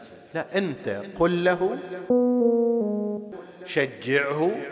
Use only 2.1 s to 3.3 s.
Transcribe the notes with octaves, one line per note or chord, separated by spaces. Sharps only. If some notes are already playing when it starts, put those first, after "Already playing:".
Already playing: B3
A#3
G#3